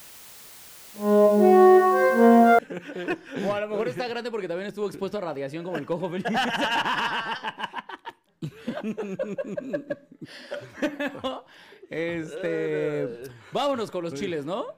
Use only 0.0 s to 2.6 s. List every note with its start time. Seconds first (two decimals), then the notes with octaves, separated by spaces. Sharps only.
0.97 G#3
1.38 F#4
1.92 C5
2.13 A#3
2.44 F5